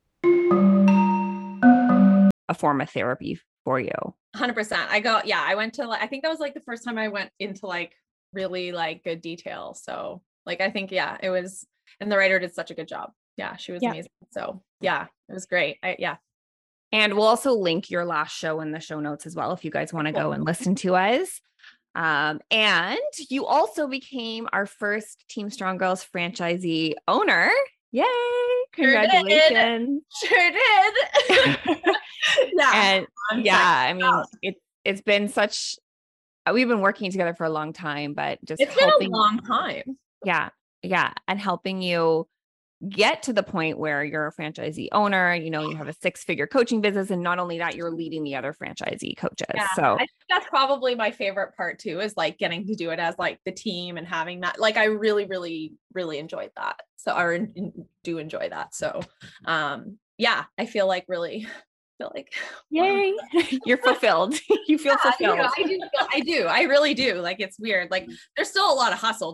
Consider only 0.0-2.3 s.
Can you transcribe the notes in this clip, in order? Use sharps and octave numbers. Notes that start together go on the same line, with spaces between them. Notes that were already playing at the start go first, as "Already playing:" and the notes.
F4
G3
A#5
B3
G3